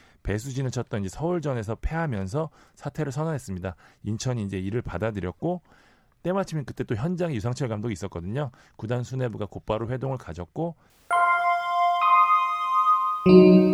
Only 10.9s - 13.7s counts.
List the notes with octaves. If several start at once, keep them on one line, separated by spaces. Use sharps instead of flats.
F5 C6
C6 D#6
F#3 D#4